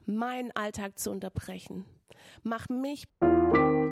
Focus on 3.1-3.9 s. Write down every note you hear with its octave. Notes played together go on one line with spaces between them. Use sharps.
E2 F4
D#3 C4 D6 B6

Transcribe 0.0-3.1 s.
meinen Alltag zu unterbrechen. Mach mich